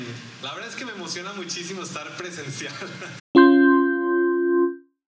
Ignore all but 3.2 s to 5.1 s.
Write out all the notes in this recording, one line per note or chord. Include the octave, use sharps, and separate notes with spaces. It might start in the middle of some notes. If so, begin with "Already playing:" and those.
C#4 F4 C6 G6